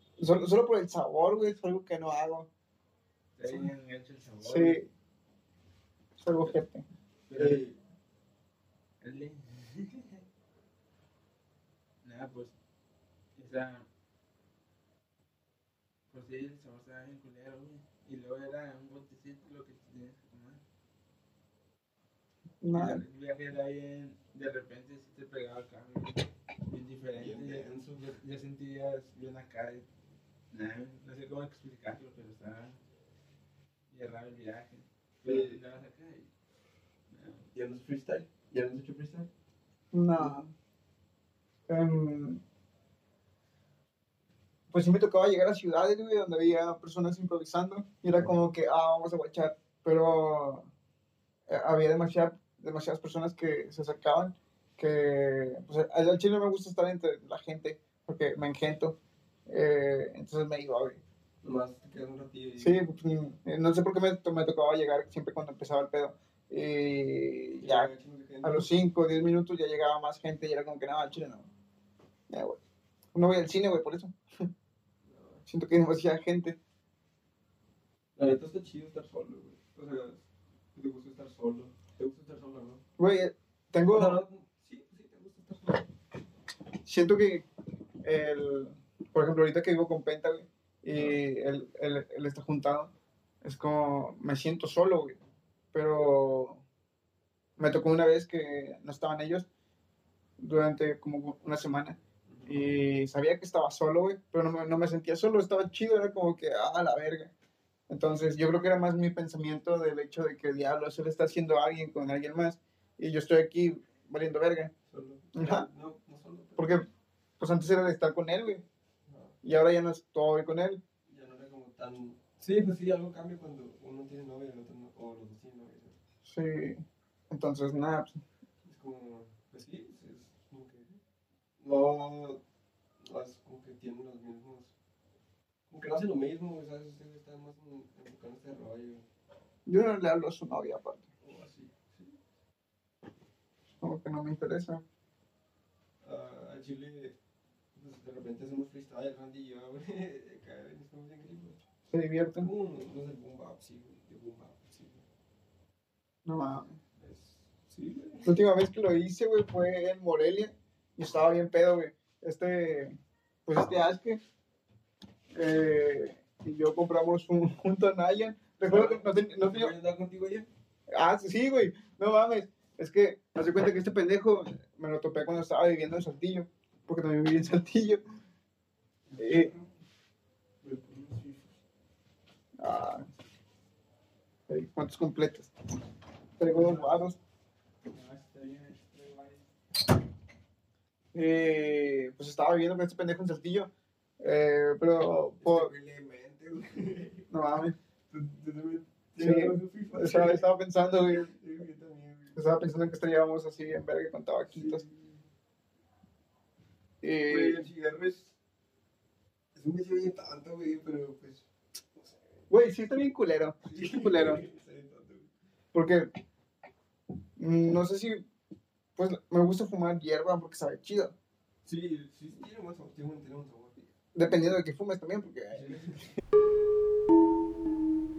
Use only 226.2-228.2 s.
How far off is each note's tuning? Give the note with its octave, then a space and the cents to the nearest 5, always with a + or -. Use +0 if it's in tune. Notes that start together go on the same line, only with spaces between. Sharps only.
G#4 +20
E4 -5
D#4 +20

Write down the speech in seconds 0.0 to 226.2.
Solo, solo por el sabor, güey, es algo que no hago. Está bien hecho el sabor. Sí. Es algo fuerte. Pero. El de- Nada, pues. Esa. Sí, el sabor estaba bien culero, güey. Y luego era un botecito lo que tenías que tomar. Nada. El viaje era bien. De repente sí te pegaba acá, güey. Bien diferente. Bien ya- ya, ya sentías bien acá. y- Nah, no sé cómo explicarlo, pero estaba. Bien raro el viaje. Pero Sí. andabas acá y. nah, ¿Ya no es freestyle? ¿Ya no has hecho freestyle? No. Em, pues sí me tocaba llegar a ciudades, güey, donde había personas improvisando. Y era como que, ah, vamos a guachar. Pero eh, había demasiada- demasiadas personas que se acercaban. Que, pues al chile me gusta estar entre la gente, porque me engento. Eh, entonces me iba, güey. Te quedas un ratillo y... Sí, pues, mm, no sé por qué me, me tocaba llegar siempre cuando empezaba el pedo. Y ya a los 5 o 10 minutos ya llegaba más gente y era como que nada, al chile no. Ya, güey. No voy al cine, güey, por eso. Siento que hay demasiada gente. La neta está chido estar solo, güey. O sea, te gusta estar solo. Te gusta estar solo, ¿no? Güey, tengo. O sea, no- sí, sí, te gusta estar solo. Siento que el. Por ejemplo, ahorita que vivo con Penta, güey, y él, él, él está juntado, es como. Me siento solo, güey. Pero. Me tocó una vez que no estaban ellos durante como una semana. Y sabía que estaba solo, güey, pero no me, no me sentía solo, estaba chido, era como que, ah, la verga. Entonces, yo creo que era más mi pensamiento del hecho de que diablo, eso le está haciendo a alguien con alguien más, y yo estoy aquí valiendo verga. Solo. Ajá. No, no solo. pero- Porque, pues antes era de estar con él, güey, No, y ahora ya no estoy con él. ya no era como tan... Sí, pues sí, algo cambia cuando uno tiene novia y el otro no, o los dos tienen novia. Sí. Entonces, nada, pues, Es como, pues sí, es, es como que no, no es como que tienen los mismos, como que no hacen lo mismo, ¿sabes? Ustedes están más en- enfocado en este rollo, yo no le hablo a su novia aparte, o así, sí. como que no me interesa. Ah, al Chile, pues de repente hacemos freestyle, Randy y yo, güey, acá estamos bien gringos. Se divierten. Como, no sé, boom bap, sí, güey, de boom bap, sí. No mames. Es, sí, güey. La última vez que lo hice, güey, fue en Morelia. Y estaba bien pedo, güey. Este, pues este Aske. Eh, y yo compramos un junto a Nayan. Recuerdo que no, ten- no ¿No tenía- contigo ayer? Ah, sí, güey. No mames. Es que, hace cuenta que este pendejo me lo topé cuando estaba viviendo en Saltillo. Porque también viví en Saltillo. Eh, ah, ¿Cuántos completos? Traigo dos varos. No, está bien, traigo varios. Eh, pues estaba viviendo con este pendejo en Saltillo. Eh, pero, por, güey güey. no mames. Sí. Estaba, estaba pensando, güey. Güey. Estaba pensando en que estaríamos así en verga con tabaquitos. Güey, Eh, el cigarro es. Es un vicio bien tanto, güey, pero pues. No sé. Güey, sí está bien culero. Sí está culero. Güey. Porque mm, no sé si. Pues me gusta fumar hierba porque sabe chido. Sí, sí, tiene buen sabor, tiene. Dependiendo de que fumes también, porque.